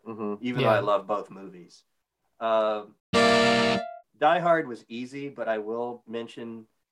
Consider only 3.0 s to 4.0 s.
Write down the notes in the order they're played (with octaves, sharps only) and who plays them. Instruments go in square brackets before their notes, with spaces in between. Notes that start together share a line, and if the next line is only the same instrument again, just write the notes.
[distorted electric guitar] G3 E4 [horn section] A#3 [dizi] D5 [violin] E5 F5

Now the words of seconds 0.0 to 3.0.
hmm even Yeah. though I love both movies. Uh,